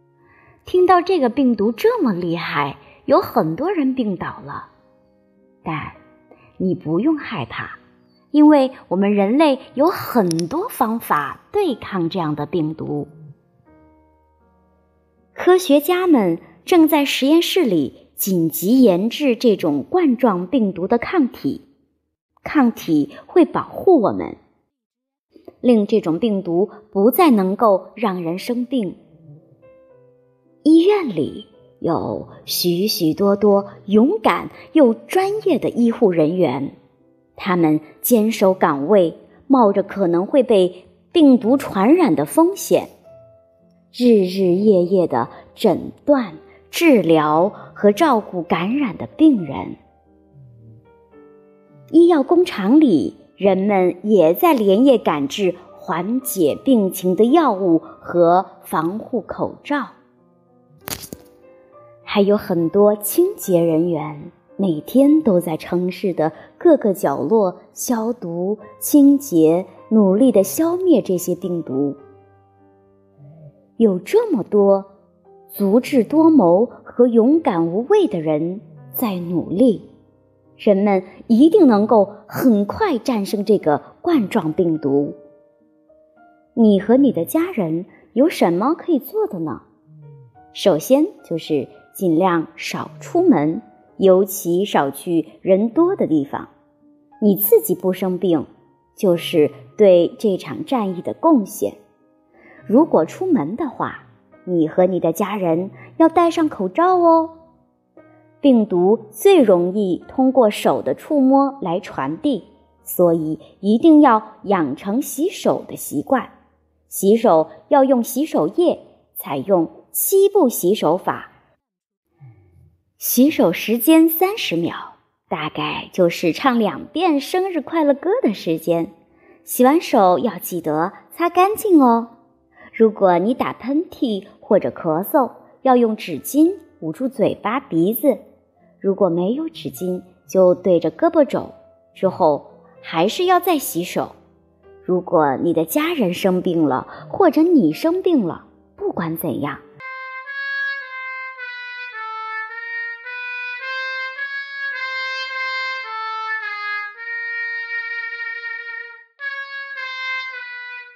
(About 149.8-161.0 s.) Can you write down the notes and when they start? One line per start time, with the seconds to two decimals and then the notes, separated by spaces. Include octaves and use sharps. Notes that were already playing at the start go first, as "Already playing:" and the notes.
Already playing: C5
150.26 C#5
150.82 C5
151.37 B4
151.93 A4
152.50 A#4
153.05 B4
153.61 C5
154.17 C#5
154.73 C5
155.29 C5
155.85 A4
156.41 G#4
156.97 A#4
159.20 C#5
159.76 C5
160.32 B4